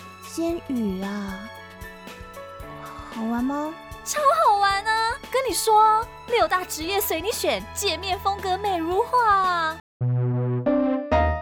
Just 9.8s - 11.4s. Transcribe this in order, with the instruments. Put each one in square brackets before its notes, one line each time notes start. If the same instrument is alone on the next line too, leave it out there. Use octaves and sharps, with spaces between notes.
[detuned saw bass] B2
B2
[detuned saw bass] C4 [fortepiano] D4
[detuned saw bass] D#2 [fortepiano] D#5 F5 A#5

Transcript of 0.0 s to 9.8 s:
仙语啊，好玩吗？超好玩啊！跟你说，六大职业随你选，界面风格美如画。